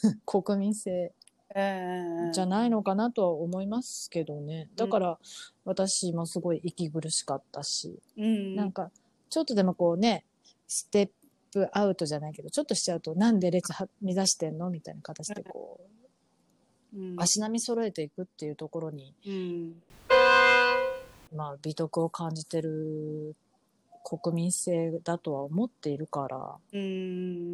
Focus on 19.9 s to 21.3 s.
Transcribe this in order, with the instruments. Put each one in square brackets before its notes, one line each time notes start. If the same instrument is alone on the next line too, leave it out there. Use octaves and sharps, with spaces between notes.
[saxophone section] B3 B4 C5